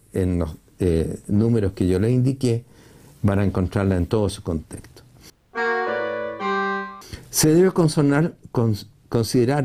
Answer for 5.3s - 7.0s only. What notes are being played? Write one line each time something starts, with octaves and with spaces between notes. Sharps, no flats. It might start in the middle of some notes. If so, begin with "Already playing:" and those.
A#3 F#4
A2 B4 C#5 D5
G3 G4 C6